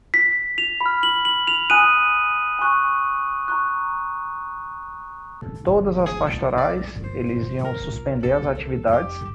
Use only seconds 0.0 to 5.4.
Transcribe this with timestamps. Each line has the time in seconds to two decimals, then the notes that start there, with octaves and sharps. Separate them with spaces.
0.14 B6
0.58 F7
0.81 B5
0.86 F6
1.03 F#7
1.25 F#7
1.47 F7
1.70 G#5 D#6 F#6 D#7
2.59 G#5 C#6 F#6
3.48 A#5 C#6 F#6